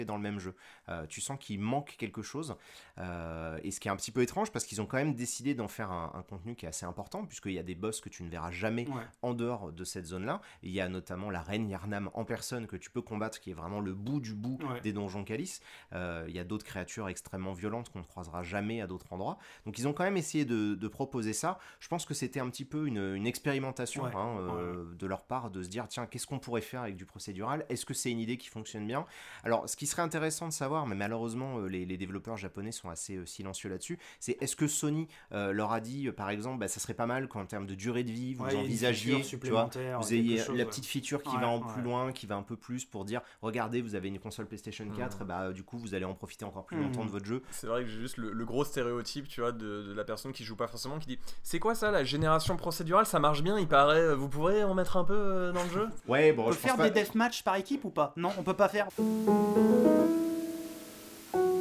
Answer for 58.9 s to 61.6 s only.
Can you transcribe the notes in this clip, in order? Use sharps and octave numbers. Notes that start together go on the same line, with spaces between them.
A3
G#3
A3
B3
D#4
E4
F#4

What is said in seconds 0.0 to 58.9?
dans le même jeu. Euh, tu sens qu'il manque quelque chose. Euh, et ce qui est un petit peu étrange parce qu'ils ont quand même décidé d'en faire un, un contenu qui est assez important puisqu'il y a des boss que tu ne verras jamais Ouais. en dehors de cette zone-là. Il y a notamment la reine Yarnam en personne que tu peux combattre, qui est vraiment le bout du bout Ouais. des donjons calices. Euh, il y a d'autres créatures extrêmement violentes qu'on ne croisera jamais à d'autres endroits. Donc ils ont quand même essayé de, de proposer ça. Je pense que c'était un petit peu une, une expérimentation Ouais. hein, euh, de leur part de se dire tiens qu'est-ce qu'on pourrait faire avec du procédural? Est-ce que c'est une idée qui fonctionne bien? Alors ce qui serait intéressant de savoir, mais malheureusement euh, les, les développeurs japonais sont assez silencieux là-dessus, c'est est-ce que Sony leur a dit par exemple bah, ça serait pas mal qu'en termes de durée de vie vous Ouais, envisagiez tu vois, vous ayez chose, la petite feature qui va en plus loin, qui va un peu plus pour dire regardez, vous avez une console PlayStation 4, bah du coup vous allez en profiter encore plus Mhm. longtemps de votre jeu. C'est vrai que j'ai juste le, le gros stéréotype, tu vois, de, de la personne qui joue pas forcément, qui dit C'est quoi ça, la génération procédurale Ça marche bien, il paraît. Vous pourrez en mettre un peu euh, dans le jeu? Ouais, bon, On peut je pense faire pas- des deathmatch par équipe ou pas? Non, on peut pas faire.